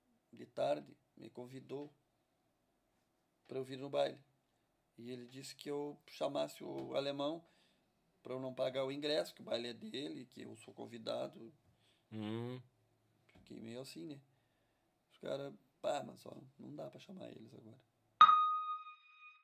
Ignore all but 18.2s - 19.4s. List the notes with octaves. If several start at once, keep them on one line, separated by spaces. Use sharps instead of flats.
D#6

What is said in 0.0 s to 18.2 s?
de tarde, me convidou para eu vir no baile. E ele disse que eu chamasse o alemão para eu não pagar o ingresso, que o baile é dele, que eu sou convidado. Hum. Fiquei meio assim, né? Os caras, pá, mas só não dá para chamar eles agora.